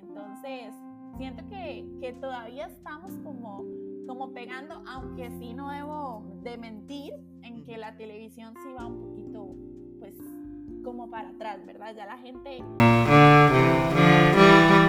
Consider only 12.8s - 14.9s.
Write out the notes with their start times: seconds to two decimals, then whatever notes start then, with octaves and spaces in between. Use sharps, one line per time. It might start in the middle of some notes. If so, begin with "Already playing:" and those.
Already playing: A#2
13.09 D3
13.51 C3 E3
13.94 D3 F3
14.36 E3 G3